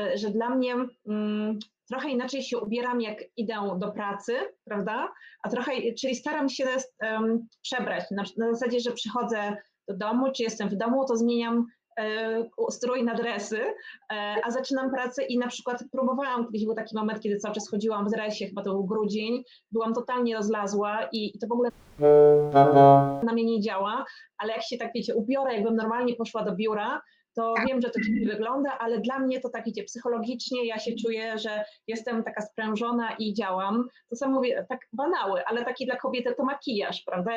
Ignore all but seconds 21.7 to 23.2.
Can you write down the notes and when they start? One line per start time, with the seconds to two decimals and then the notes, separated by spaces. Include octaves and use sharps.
22.01 D3
22.54 C#3
22.64 D3
22.73 C#3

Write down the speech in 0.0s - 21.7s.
że dla mnie mm, trochę inaczej się ubieram, jak idę do pracy, prawda? A trochę, czyli staram się um, przebrać. Na, na, zasadzie, że przychodzę do domu, czy jestem w domu, to zmieniam e, strój na dresy, e, a zaczynam pracę i na przykład próbowałam, kiedyś był taki moment, kiedy cały czas chodziłam w dresie, chyba to był grudzień, byłam totalnie rozlazła i, i to w ogóle